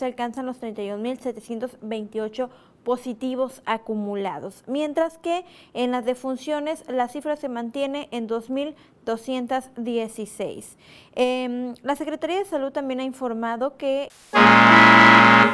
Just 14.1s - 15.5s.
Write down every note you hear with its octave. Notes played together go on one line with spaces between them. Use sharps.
A#2 G#3 C#4 G#4
E4